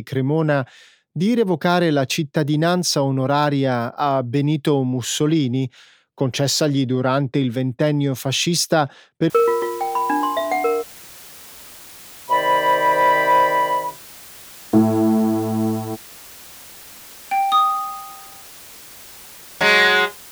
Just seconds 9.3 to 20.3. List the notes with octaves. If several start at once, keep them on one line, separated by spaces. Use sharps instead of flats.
A#4
F4
F4
G5
B5
D4
C6
E5
F#5
A#4
C3 D#3 C5 D5 B5
A2
G5
D#6
F#3 G#3